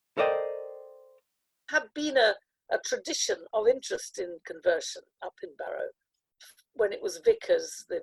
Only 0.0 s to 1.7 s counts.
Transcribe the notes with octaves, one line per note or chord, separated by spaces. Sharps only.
A4 A#4 C5 D5 D#5 G5